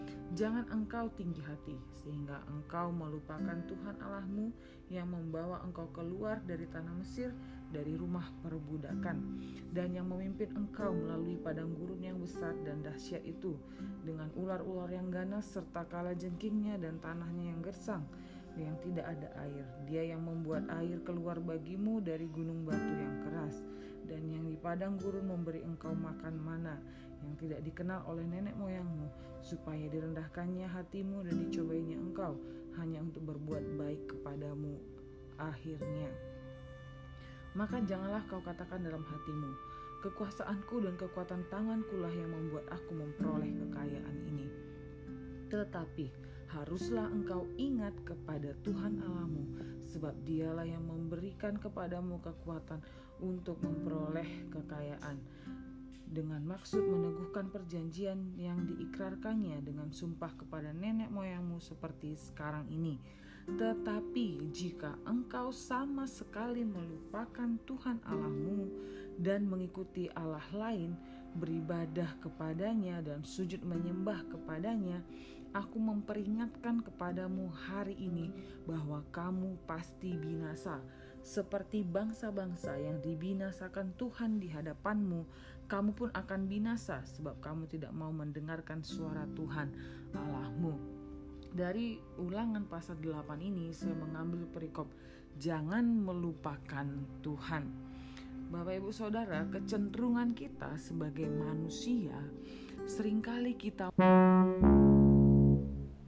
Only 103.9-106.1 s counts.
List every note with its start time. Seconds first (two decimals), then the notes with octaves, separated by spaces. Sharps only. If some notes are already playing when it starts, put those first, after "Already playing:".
103.98 F#3
104.61 C#2